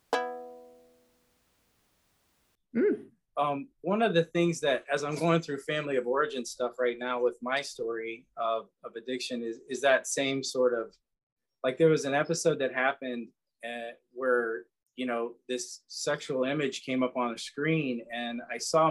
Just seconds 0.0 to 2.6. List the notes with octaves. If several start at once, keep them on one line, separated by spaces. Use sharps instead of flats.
B3 E4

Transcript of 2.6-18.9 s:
mm. Um, one of the things that as i'm going through family of origin stuff right now with my story of, of addiction is is that same sort of like there was an episode that happened uh, where you know this sexual image came up on the screen and i saw